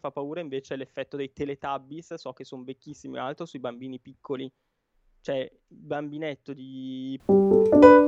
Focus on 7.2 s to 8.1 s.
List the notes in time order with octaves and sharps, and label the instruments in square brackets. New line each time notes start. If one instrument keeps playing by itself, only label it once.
[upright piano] G3
A4
D4
[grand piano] B4